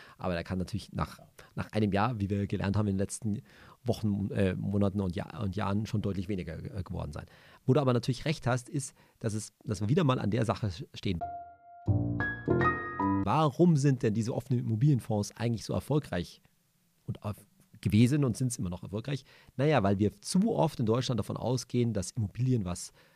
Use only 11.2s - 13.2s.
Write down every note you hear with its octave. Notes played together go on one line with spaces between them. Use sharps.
F5
A#1
G#6
F1 F4
D#6 A#6
G2 B5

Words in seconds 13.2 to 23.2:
Warum sind denn diese offenen Immobilienfonds eigentlich so erfolgreich und auf, gewesen und sind es immer noch erfolgreich? Naja, weil wir zu oft in Deutschland davon ausgehen, dass Immobilien was